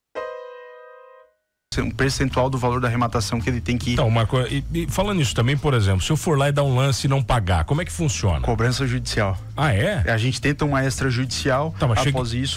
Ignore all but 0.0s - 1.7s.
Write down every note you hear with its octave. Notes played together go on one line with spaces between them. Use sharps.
B4 C5 D#5 C6